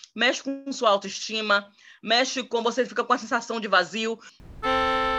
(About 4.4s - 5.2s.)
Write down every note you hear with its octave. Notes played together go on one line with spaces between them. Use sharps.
C4 A4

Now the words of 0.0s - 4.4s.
mexe com sua autoestima, mexe com você fica com a sensação de vazio.